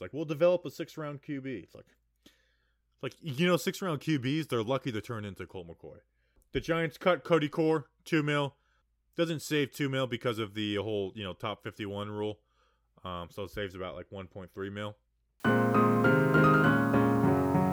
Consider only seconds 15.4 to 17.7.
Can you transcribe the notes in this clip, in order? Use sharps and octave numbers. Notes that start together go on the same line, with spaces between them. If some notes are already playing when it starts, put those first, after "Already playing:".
A#2 G#3 C4 F#6
A#2 G#3 C4 D#6
C3 D#3 G#3 C4 F6
C3 D#3 G#3 C4 F6
D#6
F6
A#2 G#3 C#4 F#6
A#2 G#3 C#4
F#2 C#3 F#3
C#3 F#3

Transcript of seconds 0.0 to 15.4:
Like we'll develop a six round QB. It's like, it's like you know, six round QBs. They're lucky to turn into Colt McCoy. The Giants cut Cody Core two mil. Doesn't save two mil because of the whole you know top fifty one rule. Um, so it saves about like one point three mil.